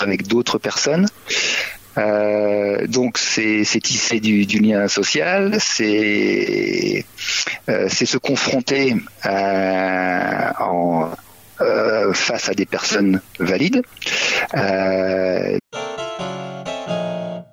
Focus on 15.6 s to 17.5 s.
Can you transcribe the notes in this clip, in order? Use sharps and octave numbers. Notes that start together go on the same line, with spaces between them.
A3 A#3 C4 D4 A4 A#4
E4 F4 A4 E5
C#3 F#3 D4 E4 F4
C4 C#4 A4 D#5 E5 A5
A#1 A2 D#3 D#4 G#5